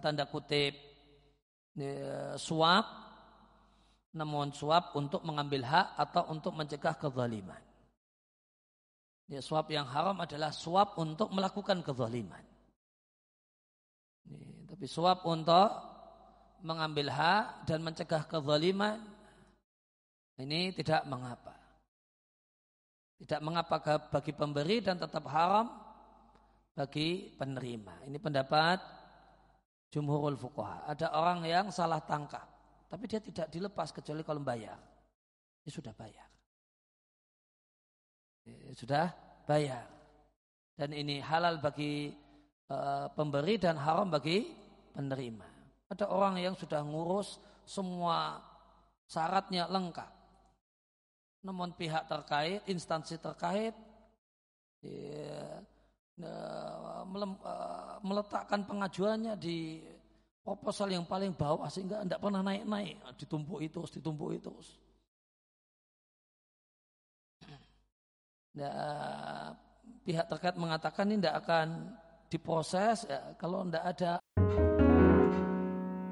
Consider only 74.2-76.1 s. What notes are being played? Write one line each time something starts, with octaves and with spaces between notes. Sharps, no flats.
F#2 G#3
E2 D#4
E2 C#4
B3
F#3
G#3
F#3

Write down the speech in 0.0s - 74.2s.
tanda kutip e, suap namun suap untuk mengambil hak atau untuk mencegah kezaliman. Ya, suap yang haram adalah suap untuk melakukan kezaliman. Ini, tapi suap untuk mengambil hak dan mencegah kezaliman ini tidak mengapa. Tidak mengapa bagi pemberi dan tetap haram bagi penerima. Ini pendapat jumhurul fuqaha. Ada orang yang salah tangkap, tapi dia tidak dilepas kecuali kalau bayar. Ini sudah bayar. Ini sudah bayar. Dan ini halal bagi uh, pemberi dan haram bagi penerima. Ada orang yang sudah ngurus semua syaratnya lengkap. Namun pihak terkait, instansi terkait ya, eh, meletakkan pengajuannya di proposal yang paling bawah sehingga tidak pernah naik-naik, ditumpuk itu, ditumpuk itu. Nah, pihak terkait mengatakan ini tidak akan diproses ya, kalau tidak ada